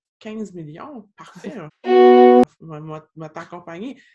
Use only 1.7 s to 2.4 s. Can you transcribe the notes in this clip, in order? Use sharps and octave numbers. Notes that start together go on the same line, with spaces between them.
B3 F#4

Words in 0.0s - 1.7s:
15 millions, parfait,